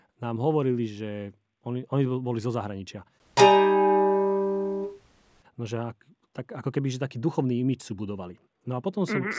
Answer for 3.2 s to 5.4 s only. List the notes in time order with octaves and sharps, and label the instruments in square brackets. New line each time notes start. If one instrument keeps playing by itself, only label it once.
[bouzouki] G3 D#4 G#5 A#5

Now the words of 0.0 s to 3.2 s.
nám hovorili, že oni, oni boli zo zahraničia.